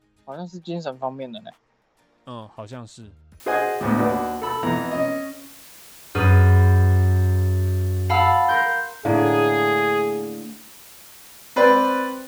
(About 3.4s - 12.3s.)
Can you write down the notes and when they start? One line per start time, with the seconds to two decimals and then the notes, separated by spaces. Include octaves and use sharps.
3.46 F#4 G#4 C5 D#5 F#5 G#5
3.81 D2 A2 B3
3.97 D#2 D4 F#4 B4 D6
4.42 A4 B5 E6
4.63 F2 E3 B3 A#5
4.91 C#4 D#5
6.15 F#2 G#4 B4 F6
8.09 F5 F#5 A5 B5 E6
8.48 A#4 C6 G6
9.05 A2 D3 A#3 G#4
11.56 C4 B4 D5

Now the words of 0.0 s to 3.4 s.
好像是精神方面的呢。嗯，好像是。